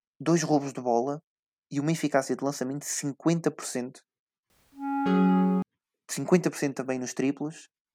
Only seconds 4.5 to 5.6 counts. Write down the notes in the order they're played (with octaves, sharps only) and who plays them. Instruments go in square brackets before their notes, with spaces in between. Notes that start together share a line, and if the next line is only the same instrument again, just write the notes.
[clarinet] C#4
[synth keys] F#3 G#4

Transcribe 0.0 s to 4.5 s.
2 roubos de bola e uma eficácia de lançamento de 50%.